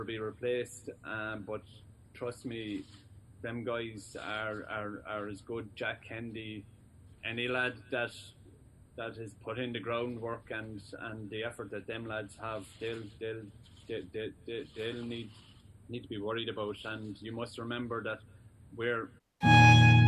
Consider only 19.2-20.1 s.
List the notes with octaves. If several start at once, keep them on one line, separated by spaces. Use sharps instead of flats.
F2 A#2 D#3 G#5